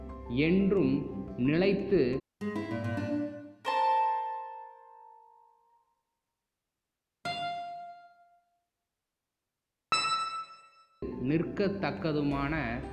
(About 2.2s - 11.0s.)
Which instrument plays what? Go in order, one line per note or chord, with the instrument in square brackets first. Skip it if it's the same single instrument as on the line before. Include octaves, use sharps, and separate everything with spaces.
[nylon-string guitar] G#3
E4
A#2
A#2
D4
[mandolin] A#4 C5 A5
[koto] F5
[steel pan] E6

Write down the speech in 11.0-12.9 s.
நிற்கத்தக்கதுமான